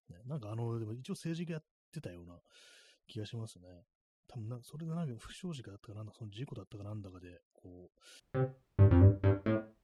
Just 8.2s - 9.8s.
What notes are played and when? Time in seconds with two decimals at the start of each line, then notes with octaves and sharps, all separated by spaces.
8.35 C3
8.79 G2
8.91 F2
9.01 G2
9.23 G2
9.46 A2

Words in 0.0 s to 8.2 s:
ね、なんかあの、でも一応政治家やってたような気がしますね。多分な、それがなんか不祥事かだったかなんだ、その事故だったかなんだかで、こう、